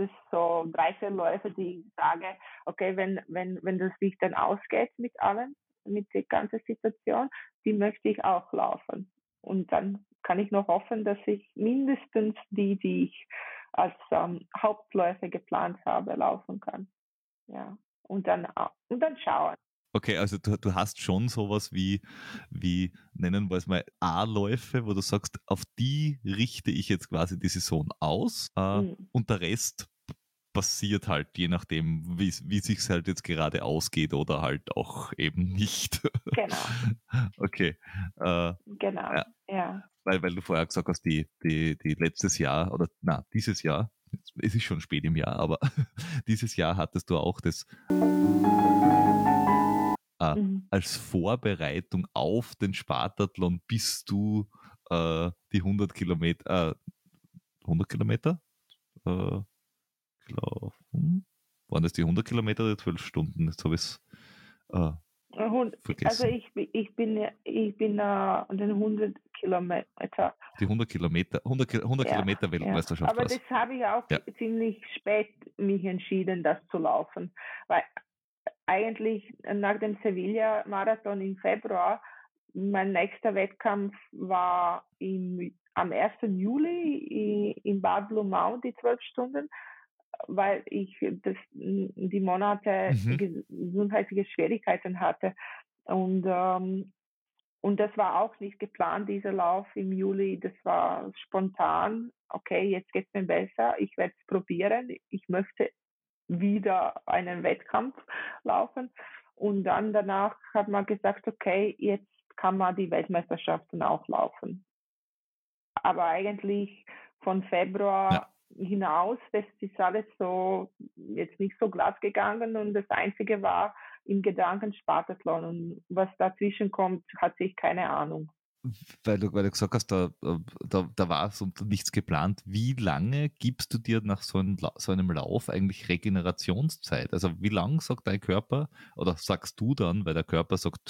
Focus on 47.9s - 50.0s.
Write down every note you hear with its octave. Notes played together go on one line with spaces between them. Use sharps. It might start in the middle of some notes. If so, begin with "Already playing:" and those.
Already playing: F#3 D4
D4
G#2
G#3 G#5
G#5
D4
G#1 F#5
G#5
G#3 G#5
C#4 F#5 A5
G#3 G#5 B5
G#2